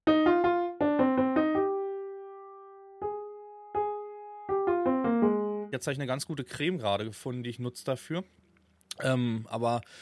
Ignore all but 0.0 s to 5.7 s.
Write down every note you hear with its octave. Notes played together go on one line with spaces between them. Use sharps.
D#4
F4
F4
D4
C4
C4
D#4
G4
G#4
G#4
G4
F4
C4
A#3
G#3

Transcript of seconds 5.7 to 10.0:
Jetzt habe ich eine ganz gute Creme gerade gefunden, die ich nutze dafür. Ähm, aber